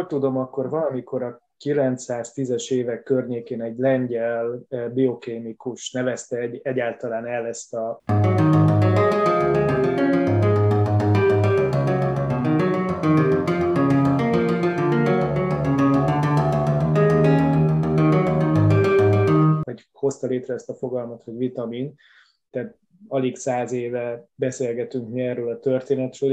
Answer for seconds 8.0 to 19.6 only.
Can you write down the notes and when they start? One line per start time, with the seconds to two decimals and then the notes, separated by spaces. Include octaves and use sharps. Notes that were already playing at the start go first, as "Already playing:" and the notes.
8.09 G#2
8.24 F#3
8.38 D#3
8.53 G#2
8.68 G#2
8.82 F#3
8.96 G#3
9.12 G#3
9.26 F3
9.40 D2
9.55 G#3
9.69 C3
9.84 F3
9.98 C#4
10.13 F3
10.27 G#2
10.42 G#3
10.56 G#2
10.71 G#2
10.86 G#2
11.00 G#2
11.15 G3
11.30 G#2
11.44 G3
11.57 C#2
11.73 C#2
11.87 F#3
12.02 C#2
12.16 C#2
12.30 B2
12.45 D#3
12.59 F#3
12.74 F#3
12.89 F2
13.03 D#3
13.17 C3
13.32 F2
13.47 F3
13.61 F2
13.76 C#3
13.90 C#3
14.05 F2
14.19 A#3
14.34 F3
14.49 F3
14.63 F3
14.78 D3
14.92 A#3
15.06 F#3
15.21 D2
15.36 F#3
15.51 D2
15.65 C#3
15.79 C#3
15.94 D2
16.08 D3
16.23 D3
16.37 D2
16.52 D2
16.67 D2
16.80 D#2
16.95 G#3
17.10 D#2
17.24 C#4
17.39 D#2
17.53 D#2
17.69 D#2
17.83 D#2
17.98 D#3
18.12 F#3
18.27 D#2
18.41 D#3
18.55 G#2
18.70 G3
18.84 G3
18.99 G#2
19.13 G3
19.27 D#3